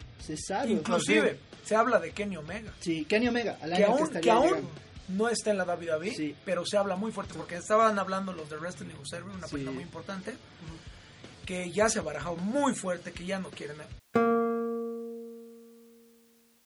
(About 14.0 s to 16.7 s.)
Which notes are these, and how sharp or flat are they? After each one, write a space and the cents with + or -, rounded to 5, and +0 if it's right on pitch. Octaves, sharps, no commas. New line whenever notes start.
A#3 -10